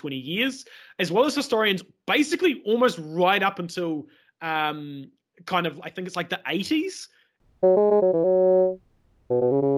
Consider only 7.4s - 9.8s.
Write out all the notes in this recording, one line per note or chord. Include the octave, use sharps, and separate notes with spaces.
F#3
G#3
G#3
F#3
E3
F#3
B2
B2
C#3
C#3